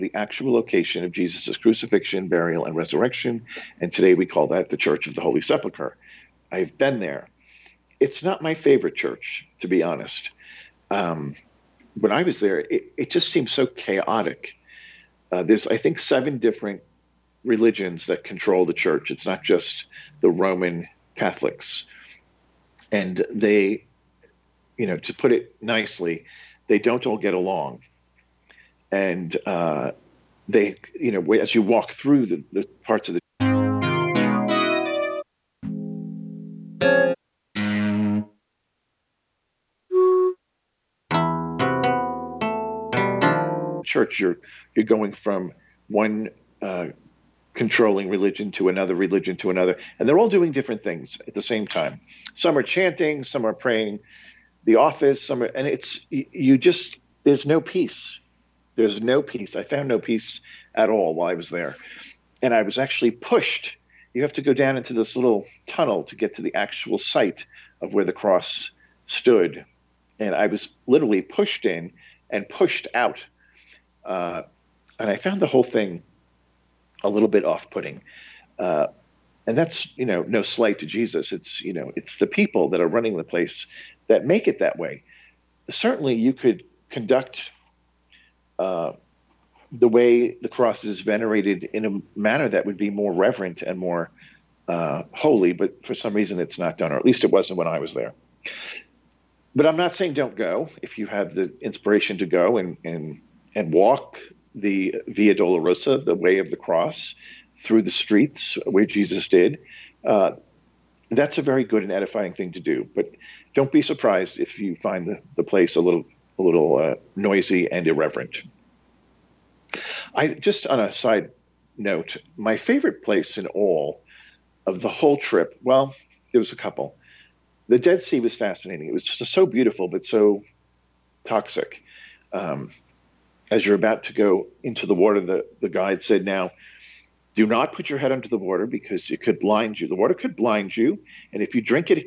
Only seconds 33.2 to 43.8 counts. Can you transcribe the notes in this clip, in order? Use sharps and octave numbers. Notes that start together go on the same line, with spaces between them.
G#2 C4
C3 D#3 F4 C6 C7 D7
B2 G#3 B3 C#4 D#4
E4 F#4 D#5 D#6
D5
E3 G#3 C4
F3 C4 C#4 G#4 C#5
G#2
F#4
E2 E4
C3 B3 F#4
B3
A3
B2 G3
D#3 F3 D4 E4 F4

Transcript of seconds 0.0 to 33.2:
the actual location of Jesus' crucifixion, burial, and resurrection. And today we call that the Church of the Holy Sepulchre. I've been there it's not my favorite church, to be honest. Um, when I was there, it, it just seemed so chaotic. Uh, there's, I think, seven different religions that control the church. It's not just the Roman Catholics. And they, you know, to put it nicely, they don't all get along. And uh, they, you know, as you walk through the, the parts of the